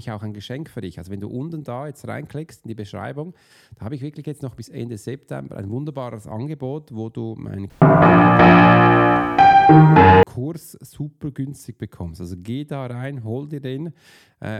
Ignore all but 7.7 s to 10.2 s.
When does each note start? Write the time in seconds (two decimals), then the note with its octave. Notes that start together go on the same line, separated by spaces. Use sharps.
7.82 G1
8.02 A#1
8.39 A#1
9.38 G5
9.69 D#3
9.96 F#2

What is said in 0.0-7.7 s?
ich auch ein Geschenk für dich. Also wenn du unten da jetzt reinklickst in die Beschreibung, da habe ich wirklich jetzt noch bis Ende September ein wunderbares Angebot, wo du meinen